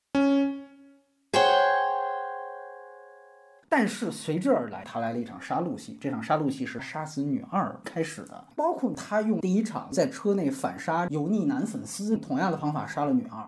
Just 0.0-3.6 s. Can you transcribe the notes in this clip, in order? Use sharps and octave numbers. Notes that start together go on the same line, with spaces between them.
C#4
G#4 C5 C#5 F#5 G5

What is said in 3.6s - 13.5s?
但是随之而来，他来了一场杀戮戏，这场杀戮戏是杀死女二开始的，包括他用第一场在车内反杀油腻男粉丝，同样的方法杀了女二。